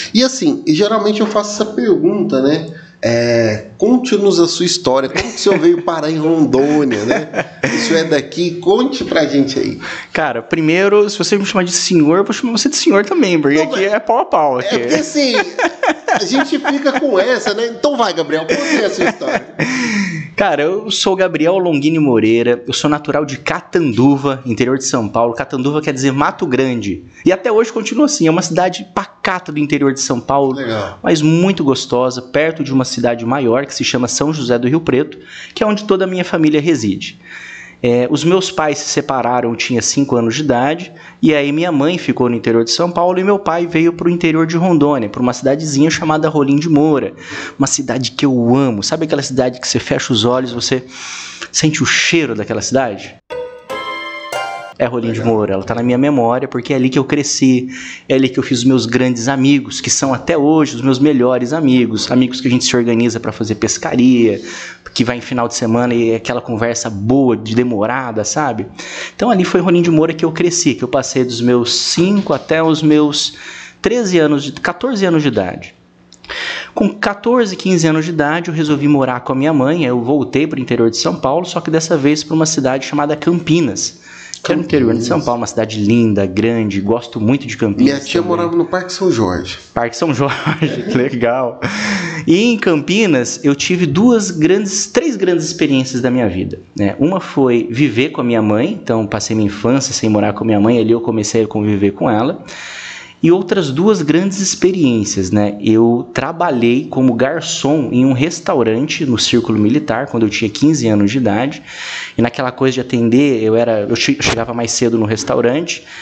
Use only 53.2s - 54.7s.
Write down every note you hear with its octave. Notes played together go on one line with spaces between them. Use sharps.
D#4 B4
C4 E4 G#4 D5 C6
F5 G5